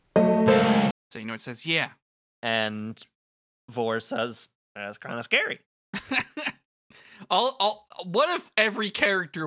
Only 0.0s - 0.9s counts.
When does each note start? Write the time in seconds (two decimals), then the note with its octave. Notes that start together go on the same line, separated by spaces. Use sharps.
0.16 F#3 A3 D#5
0.48 C#2 A4 A#4 C5